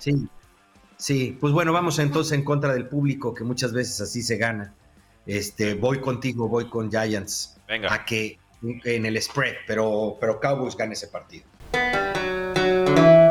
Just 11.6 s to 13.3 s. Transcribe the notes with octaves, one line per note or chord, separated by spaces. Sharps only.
B3
G3
F#3
F#3
D3
E3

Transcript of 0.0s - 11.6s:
Sí. Sí, pues bueno, vamos entonces en contra del público, que muchas veces así se gana. Este, voy contigo, voy con Giants. Venga. A que en el spread, pero, pero Cowboys gane ese partido.